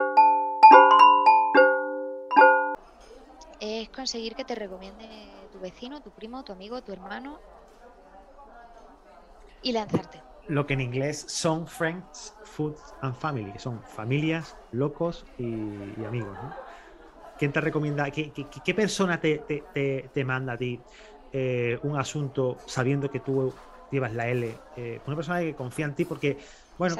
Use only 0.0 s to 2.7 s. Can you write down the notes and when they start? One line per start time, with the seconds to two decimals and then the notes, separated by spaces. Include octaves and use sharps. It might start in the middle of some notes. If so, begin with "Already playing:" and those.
Already playing: D4 G4 C5
0.17 A5
0.63 A5
0.71 D4 G4 C5 B5
0.91 C6
0.99 B5
1.26 A5
1.54 D4 G4 C5
2.31 B5
2.37 D4 G4 C5 A5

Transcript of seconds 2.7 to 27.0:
es conseguir que te recomiende tu vecino, tu primo, tu amigo, tu hermano y lanzarte. Lo que en inglés son friends, food and family, son familias, locos y, amigos. ¿Quién te recomienda? ¿Qué, persona te, manda a ti eh, un asunto sabiendo que tú llevas la L? Eh, una persona que confía en ti porque, bueno,